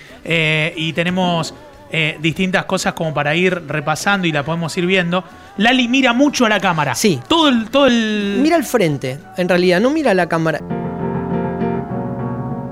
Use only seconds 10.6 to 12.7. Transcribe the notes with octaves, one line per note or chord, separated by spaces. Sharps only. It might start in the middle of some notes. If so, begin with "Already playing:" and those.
Already playing: F2
C3 F3 A#3
F2
C3 F3 A#3
F2
C3 F3 A#3
F2
C3 F3 A#3
C#2
B2 F#3 A#3
C#2
B2 F#3 A#3
C#2
B2 F#3 A#3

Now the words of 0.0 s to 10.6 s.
Eh, y tenemos eh, distintas cosas como para ir repasando y la podemos ir viendo. Lali mira mucho a la cámara. Sí. Todo el, todo el. Mira al frente, en realidad, no mira a la cámara.